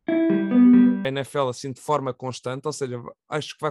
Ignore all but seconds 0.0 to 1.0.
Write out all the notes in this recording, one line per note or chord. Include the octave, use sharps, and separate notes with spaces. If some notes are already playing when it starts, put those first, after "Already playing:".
E4
G3
B3
G3